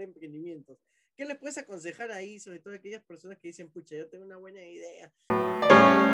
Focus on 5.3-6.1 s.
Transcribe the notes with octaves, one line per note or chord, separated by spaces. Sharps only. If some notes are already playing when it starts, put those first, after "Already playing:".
Already playing: A2 F#3 B3
D5
A2 G3 C#4 C#5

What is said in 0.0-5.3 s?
emprendimientos? ¿Qué le puedes aconsejar ahí, sobre todo a aquellas personas que dicen, pucha, yo tengo una buena idea,